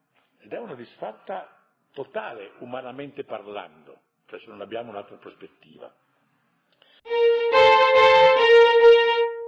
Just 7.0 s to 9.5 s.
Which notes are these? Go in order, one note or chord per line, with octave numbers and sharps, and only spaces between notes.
A#4
A4 C5
A4 C5
A#4
A#4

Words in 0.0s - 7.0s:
Ed è una disfatta totale, umanamente parlando, cioè se non abbiamo un'altra prospettiva.